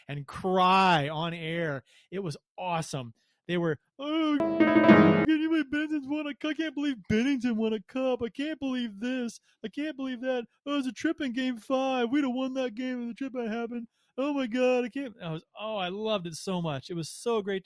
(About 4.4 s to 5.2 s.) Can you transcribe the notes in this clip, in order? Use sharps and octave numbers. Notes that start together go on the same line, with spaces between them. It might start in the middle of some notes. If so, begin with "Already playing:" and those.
Already playing: G#3 E4
D#4
E4
D#4
E4
G2 E3 G#3 D#4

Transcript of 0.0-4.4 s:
and cry on air. It was awesome. They were, oh,